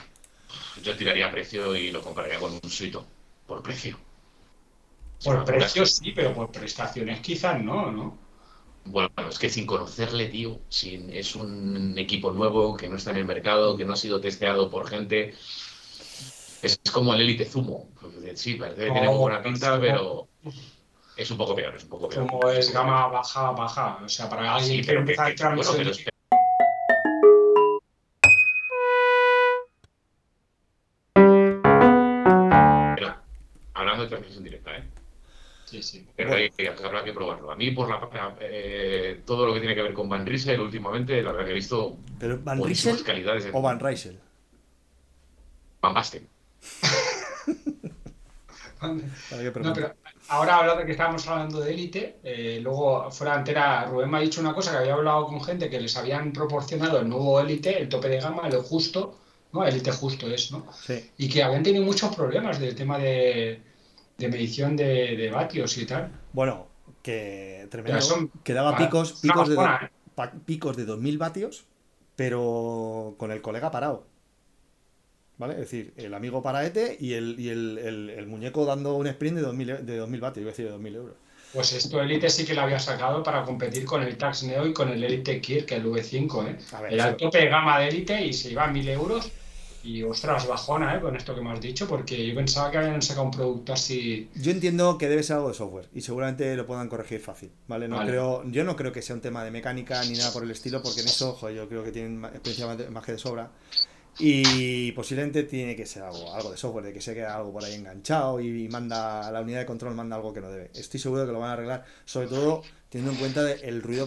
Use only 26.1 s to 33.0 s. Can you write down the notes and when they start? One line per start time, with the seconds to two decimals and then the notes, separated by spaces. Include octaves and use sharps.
26.32 F#5
26.60 F5
26.89 E5
27.05 D#4
27.23 G#4
27.56 B5
28.24 D#7
28.72 B4
31.16 G3
31.64 C#2
31.81 B3
32.26 F#3
32.51 D2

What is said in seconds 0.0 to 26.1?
Yo tiraría a precio y lo compraría con un suito. Por precio. Por precio sí, pero por prestaciones quizás no, ¿no? Bueno, es que sin conocerle, tío, sin, es un equipo nuevo que no está en el mercado, que no ha sido testeado por gente. Es como el Elite Zumo. Sí, parece que tiene muy buena pinta, pero es un poco peor, es un poco peor. Como es gama baja, baja. O sea, para alguien Sí, que empieza a que- bueno, transmisión pero, directa.